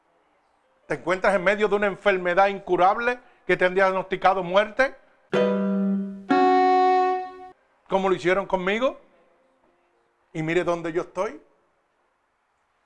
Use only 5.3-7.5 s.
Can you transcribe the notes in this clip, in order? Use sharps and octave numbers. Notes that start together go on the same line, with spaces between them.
G3 B4 D#5
C#4 F#4